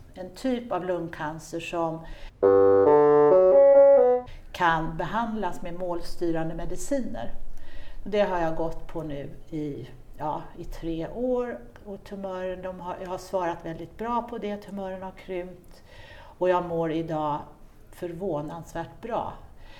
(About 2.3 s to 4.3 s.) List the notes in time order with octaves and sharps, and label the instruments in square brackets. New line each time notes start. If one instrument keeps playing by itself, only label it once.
[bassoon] G2
D3
F#3
C#4
C#4
B3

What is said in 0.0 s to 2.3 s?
En typ av lungcancer som